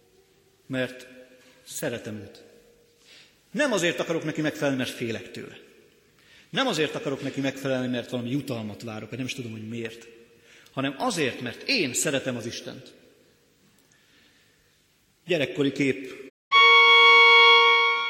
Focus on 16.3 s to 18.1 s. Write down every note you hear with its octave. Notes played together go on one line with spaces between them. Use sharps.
A#4 C#6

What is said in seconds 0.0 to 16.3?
mert szeretem őt. Nem azért akarok neki megfelelni, mert félek tőle. Nem azért akarok neki megfelelni, mert valami jutalmat várok, vagy nem is tudom, hogy miért. Hanem azért, mert én szeretem az Istent. Gyerekkori kép